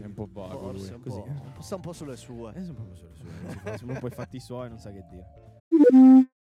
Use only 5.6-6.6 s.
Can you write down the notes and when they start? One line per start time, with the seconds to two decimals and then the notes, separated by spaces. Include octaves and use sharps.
5.72 E4
5.78 D4
5.85 B4
5.91 C4